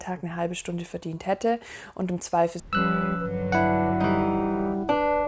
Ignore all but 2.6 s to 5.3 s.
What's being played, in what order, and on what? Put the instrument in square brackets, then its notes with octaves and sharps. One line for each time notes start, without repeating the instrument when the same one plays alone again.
[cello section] F3 C#4 B4 [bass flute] G3 [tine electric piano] E6 F#6
[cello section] G2 D3 F#3 [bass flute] B4
[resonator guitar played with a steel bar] D4 [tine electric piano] E4 F#5
[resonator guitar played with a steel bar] E3 D#4 [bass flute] G3
[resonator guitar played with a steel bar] D4 [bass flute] B4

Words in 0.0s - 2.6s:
Tag eine halbe Stunde verdient hätte und im Zweifel